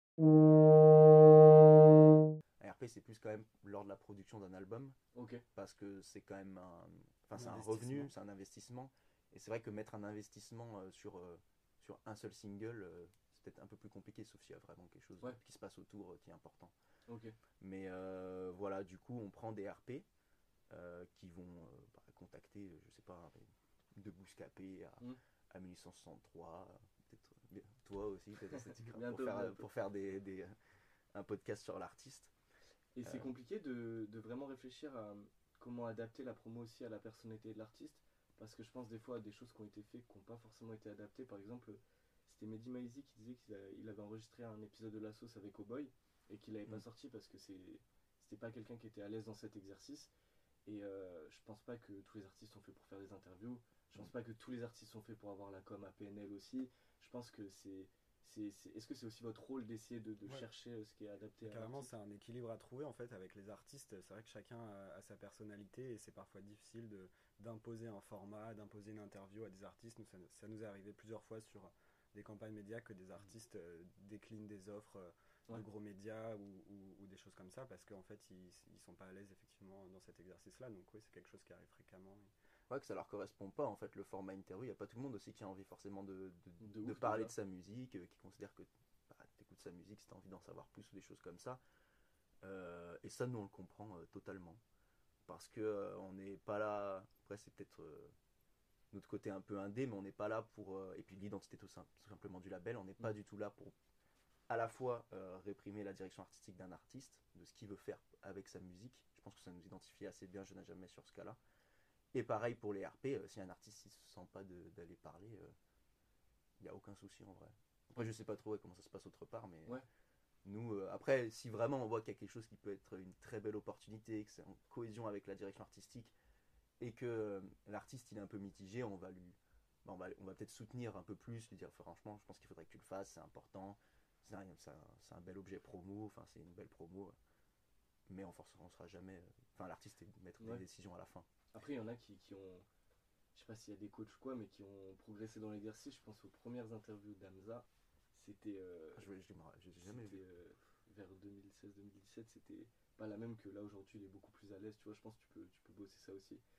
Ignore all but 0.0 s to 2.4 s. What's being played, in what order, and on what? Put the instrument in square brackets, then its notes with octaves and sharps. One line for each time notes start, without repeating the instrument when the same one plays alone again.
[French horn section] D#3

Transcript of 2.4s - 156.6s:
un RP, c'est plus quand même lors de la production d'un album. Ok. Parce que c'est quand même un. Enfin, c'est un revenu, c'est un investissement. Et c'est vrai que mettre un investissement euh, sur, euh, sur un seul single, euh, c'est peut-être un peu plus compliqué, sauf s'il y a vraiment quelque chose Ouais. qui se passe autour euh, qui est important. Ok. Mais euh, voilà, du coup, on prend des RP euh, qui vont euh, bah, contacter, je sais pas, de Bouscapé à, Mm. à 1863, euh, peut-être toi aussi, peut-être pour faire, pour faire des, des- un podcast sur l'artiste. Et c'est compliqué de, de vraiment réfléchir à comment adapter la promo aussi à la personnalité de l'artiste. Parce que je pense des fois à des choses qui ont été faites qui n'ont pas forcément été adaptées. Par exemple, c'était Mehdi Maizi qui disait qu'il avait enregistré un épisode de La Sauce avec O'Boy et qu'il n'avait pas Mm. sorti parce que c'était pas quelqu'un qui était à l'aise dans cet exercice. Et euh, je pense pas que tous les artistes sont faits pour faire des interviews. Je pense Mm. pas que tous les artistes sont faits pour avoir la com à PNL aussi. Je pense que c'est. Est-ce que c'est aussi votre rôle d'essayer de, de Ouais. chercher euh, ce qui est adapté à Carrément, c'est un équilibre à trouver en fait avec les artistes. C'est vrai que chacun a, a sa personnalité et c'est parfois difficile d'imposer un format, d'imposer une interview à des artistes. Nous, ça, ça nous est arrivé plusieurs fois sur des campagnes médias que des artistes euh, déclinent des offres euh, Ouais. de gros médias ou, ou- ou des choses comme ça parce qu'en fait ils, ils sont pas à l'aise effectivement dans cet exercice-là. Donc oui, c'est quelque chose qui arrive fréquemment. Ouais, que ça leur correspond pas en fait le format interview. Il n'y a pas tout le monde aussi qui a envie forcément de, de, De de ouf, parler déjà. de sa musique, euh, qui considère que bah, tu écoutes sa musique si tu as envie d'en savoir plus ou des choses comme ça. Euh, et ça, nous on le comprend euh, totalement. Parce que euh, on n'est pas là. Après, c'est peut-être euh, notre côté un peu indé, mais on n'est pas là pour. euh, et puis l'identité tout, tout simplement du label, on n'est pas Mm. du tout là pour à la fois euh, réprimer la direction artistique d'un artiste, de ce qu'il veut faire avec sa musique. Je pense que ça nous identifie assez bien, je n'ai jamais sur ce cas-là. Et pareil pour les RP, euh, si un artiste ne se sent pas d'aller parler, il n'y a aucun souci en vrai. Après, je sais pas trop ouais, comment ça se passe autre part, mais Ouais. nous, euh, après, si vraiment on voit qu'il y a quelque chose qui peut être une très belle opportunité, que c'est en cohésion avec la direction artistique, et que euh, l'artiste il est un peu mitigé, on va lui. bah, on va, on va peut-être soutenir un peu plus, lui dire franchement, je pense qu'il faudrait que tu le fasses, c'est important, c'est un, bel objet promo, enfin c'est une belle promo, mais on ne on sera jamais. Enfin, l'artiste est maître Ouais. des décisions à la fin. Après, il y en a qui, qui ont, je sais pas s'il y a des coachs ou quoi, mais qui ont progressé dans l'exercice. Je pense aux premières interviews d'Amza. C'était euh, Je l'ai je l'ai jamais vu. euh, vers 2016-2017. C'était pas la même que là aujourd'hui. Il est beaucoup plus à l'aise. Tu vois, je pense que tu peux, tu peux bosser ça aussi.